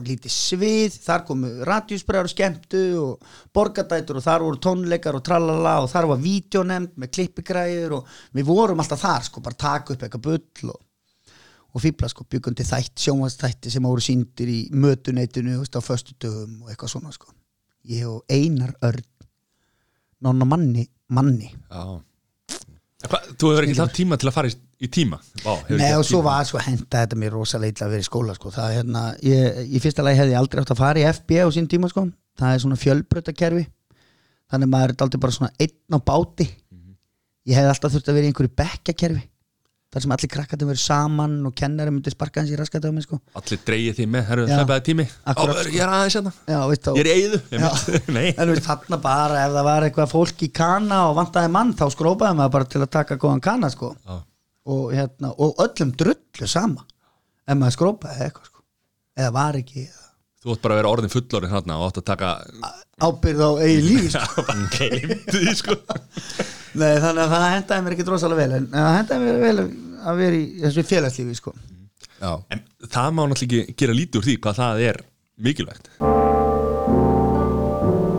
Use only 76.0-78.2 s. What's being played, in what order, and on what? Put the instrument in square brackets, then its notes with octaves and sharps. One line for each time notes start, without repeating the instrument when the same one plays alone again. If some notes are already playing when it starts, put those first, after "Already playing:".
Already playing: [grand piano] D2 D3 A3 [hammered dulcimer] A#3 C4 D4
[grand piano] D2 C3 F#3
[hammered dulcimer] D4
[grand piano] A1 A2 F#3